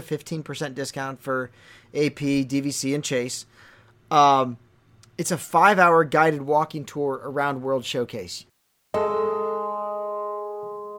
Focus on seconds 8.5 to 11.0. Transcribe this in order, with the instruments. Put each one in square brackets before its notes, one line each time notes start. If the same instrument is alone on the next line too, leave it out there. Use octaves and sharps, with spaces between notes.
[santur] G#3 [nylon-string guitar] A4 [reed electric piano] D#5